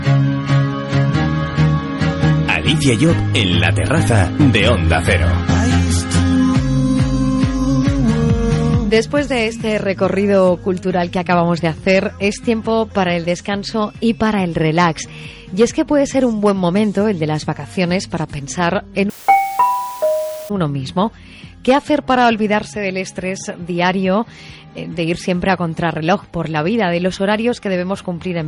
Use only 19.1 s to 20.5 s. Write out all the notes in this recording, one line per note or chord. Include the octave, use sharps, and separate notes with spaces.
G5
B5
D#5